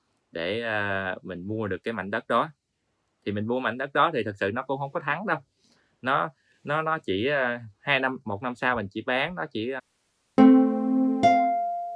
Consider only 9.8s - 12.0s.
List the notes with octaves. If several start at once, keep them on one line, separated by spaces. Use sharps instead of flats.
A3 C4
F5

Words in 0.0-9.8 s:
để à, mình mua được cái mảnh đất đó. Thì mình mua mảnh đất đó thì thực sự nó cũng không có thắng đâu. Nó nó nó chỉ à, hai năm một năm sau mình chỉ bán nó chỉ à,